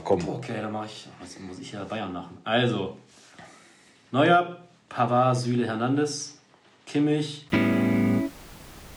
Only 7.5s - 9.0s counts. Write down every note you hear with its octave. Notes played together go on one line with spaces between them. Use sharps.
A2 G3 B3 C#4 E4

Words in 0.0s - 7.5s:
Komm. Okay, dann mache ich, was muss ich ja Bayern machen? Also, Neuer, Pavard, Süle, Hernandez, Kimmich,